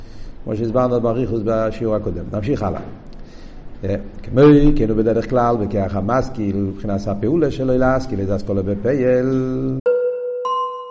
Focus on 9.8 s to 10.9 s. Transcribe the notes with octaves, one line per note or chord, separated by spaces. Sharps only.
B4
C6